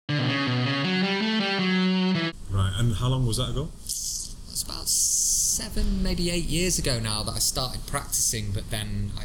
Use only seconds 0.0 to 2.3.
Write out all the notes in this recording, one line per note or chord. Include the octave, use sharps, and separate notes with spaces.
D3
B2
C#3
B2
C#3
F#3
G3
A3
G3
F#3
E3